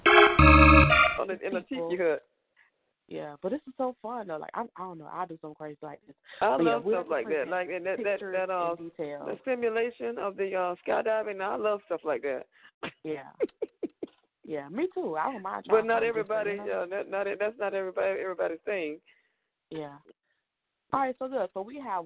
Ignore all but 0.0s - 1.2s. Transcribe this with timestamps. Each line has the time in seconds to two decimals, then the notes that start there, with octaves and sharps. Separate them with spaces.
0.06 F4 G#4 E5 G5 C#6
0.39 D2 D#4 C#5 D#6 E6
0.90 D#5 F5 D6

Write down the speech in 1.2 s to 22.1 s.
like on a, in a tiki hut. Yeah, but this is so fun though. Like I'm, I don't know, I do something crazy like this. I But yeah, love we stuff like that. Like and that that that uh detail. the stimulation of the uh skydiving. I love stuff like that. Yeah, yeah, me too. I don't mind. but not everybody. different, you know? Yeah, not, not that's not everybody. Everybody's thing. Yeah. All right, so good. So we have